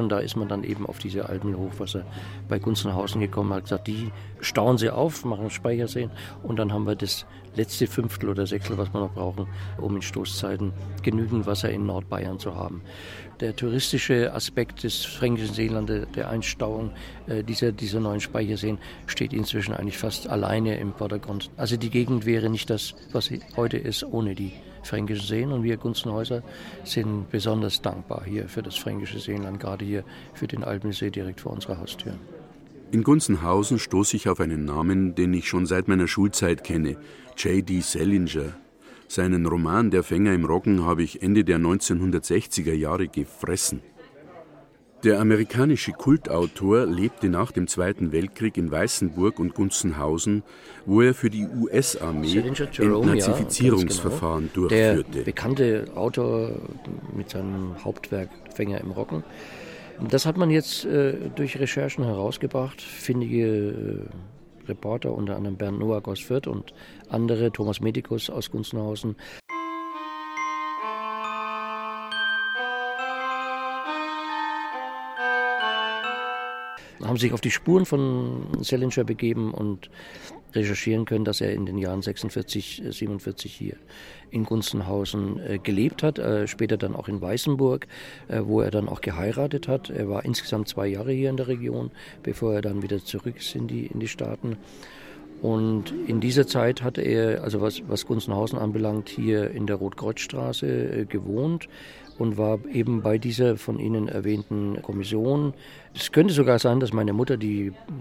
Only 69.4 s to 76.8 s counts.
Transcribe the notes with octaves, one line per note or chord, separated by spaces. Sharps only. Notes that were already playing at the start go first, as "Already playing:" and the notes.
E4 C6 C7
D#4
C6 C7
A3
D#6 D#7
G6 G7
B3
C4 E6 E7
D#6 D#7
C6 C7
D#6 D#7
D#6 D#7
D#4
A5 A6
C4
B3 G6 G7
A3 F#6 F#7
B3 E6 E7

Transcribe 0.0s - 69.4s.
Und da ist man dann eben auf diese alten bei Gunzenhausen gekommen, hat gesagt, die stauen sie auf, machen Speicherseen und dann haben wir das letzte Fünftel oder Sechstel, was wir noch brauchen, um in Stoßzeiten genügend Wasser in Nordbayern zu haben. Der touristische Aspekt des Fränkischen Seelandes, der Einstauung äh, dieser, dieser neuen Speicherseen, steht inzwischen eigentlich fast alleine im Vordergrund. Also die Gegend wäre nicht das, was sie heute ist, ohne die Fränkischen Seen. Und wir Gunzenhäuser sind besonders dankbar hier für das Fränkische Seenland, gerade hier für den Alpensee direkt vor unserer Haustür. In Gunzenhausen stoße ich auf einen Namen, den ich schon seit meiner Schulzeit kenne, J.D. Salinger. Seinen Roman Der Fänger im Roggen habe ich Ende der 1960er Jahre gefressen. Der amerikanische Kultautor lebte nach dem Zweiten Weltkrieg in Weißenburg und Gunzenhausen, wo er für die US-Armee Entnazifizierungsverfahren ja, genau. durchführte. Der bekannte Autor mit seinem Hauptwerk Fänger im Roggen. Das hat man jetzt äh, durch Recherchen herausgebracht. Findige äh, Reporter, unter anderem Bernd Noack aus Fürth und andere, Thomas Medikus aus Gunzenhausen,